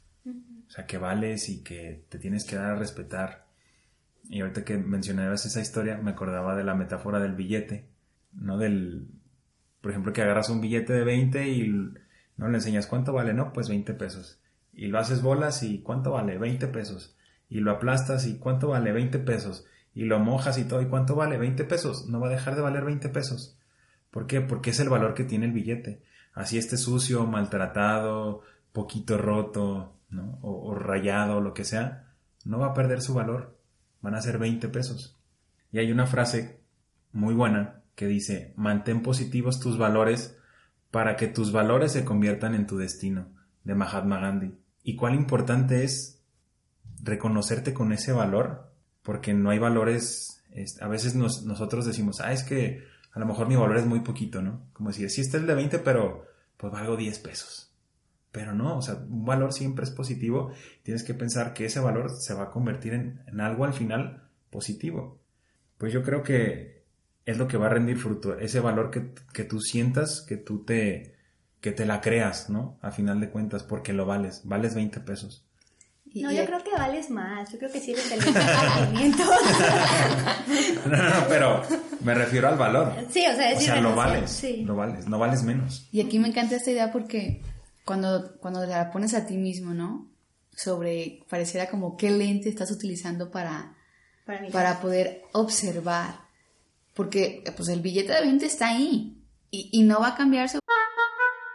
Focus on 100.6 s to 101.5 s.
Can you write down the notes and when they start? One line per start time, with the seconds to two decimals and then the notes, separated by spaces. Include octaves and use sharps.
100.69 A#4
100.76 A4
100.98 A#4
101.19 B4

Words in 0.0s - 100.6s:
O sea, que vales y que te tienes que dar a respetar. Y ahorita que mencionabas esa historia, me acordaba de la metáfora del billete, no del, por ejemplo, que agarras un billete de 20 y no le enseñas cuánto vale, no, pues 20 pesos. Y lo haces bolas y cuánto vale, 20 pesos. Y lo aplastas y cuánto vale, 20 pesos. Y lo mojas y todo, y cuánto vale, 20 pesos. No va a dejar de valer 20 pesos. ¿Por qué? Porque es el valor que tiene el billete. Así esté sucio, maltratado, poquito roto, ¿no? O, o rayado, lo que sea, no va a perder su valor. Van a ser 20 pesos. Y hay una frase muy buena que dice, mantén positivos tus valores para que tus valores se conviertan en tu destino, de Mahatma Gandhi. Y cuál importante es reconocerte con ese valor, porque no hay valores, a veces nosotros decimos, ah, es que a lo mejor mi valor es muy poquito, ¿no? Como decir, sí, este es de 20, pero pues valgo 10 pesos. Pero no, o sea, un valor siempre es positivo. Tienes que pensar que ese valor se va a convertir en algo al final positivo. Pues yo creo que es lo que va a rendir fruto, ese valor que, que tú sientas, que tú te, que te la creas, ¿no? A final de cuentas, porque lo vales, vales 20 pesos. No, yo creo que vales más, yo creo que sí eres el no, no, no, pero me refiero al valor. Sí, o sea, es o sea lo vales, sí. lo vales, no vales menos. Y aquí me encanta esta idea porque cuando, cuando la pones a ti mismo, ¿no? Sobre, pareciera como qué lente estás utilizando para, para, para poder observar porque pues el billete de 20 está ahí y, y, no va a cambiar su